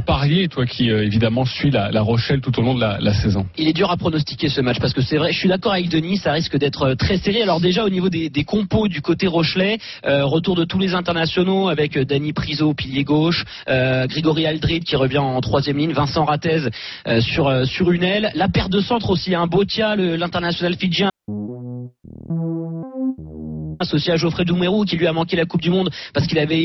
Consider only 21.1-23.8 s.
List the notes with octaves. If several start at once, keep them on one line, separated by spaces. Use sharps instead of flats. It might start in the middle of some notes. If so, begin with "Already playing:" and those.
G#2
B2
D#1
E3
C4
D#2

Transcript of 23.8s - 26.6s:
associé à Geoffrey Doumerou qui lui a manqué la Coupe du Monde parce qu'il avait